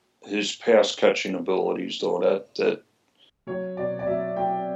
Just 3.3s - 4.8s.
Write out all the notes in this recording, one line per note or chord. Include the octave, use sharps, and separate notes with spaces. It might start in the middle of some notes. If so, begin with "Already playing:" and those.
F#3 C#5
B2 D5
D5
F#3 E5
F#3 G5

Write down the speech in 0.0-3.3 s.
his pass catching abilities, though that that